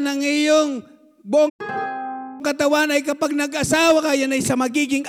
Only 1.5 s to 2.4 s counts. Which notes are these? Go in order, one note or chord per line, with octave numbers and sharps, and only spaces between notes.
G#4
C4
G#4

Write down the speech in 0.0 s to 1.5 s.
ng iyong buong